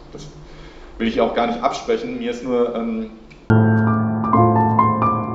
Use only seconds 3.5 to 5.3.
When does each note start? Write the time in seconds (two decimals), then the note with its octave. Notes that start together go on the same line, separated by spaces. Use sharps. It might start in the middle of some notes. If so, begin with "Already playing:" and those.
Already playing: A2 A3 F4 F6 G6
3.87 D6
4.24 D6
4.33 A2 A3 F4 C6
4.56 A5
4.79 C6
5.02 D6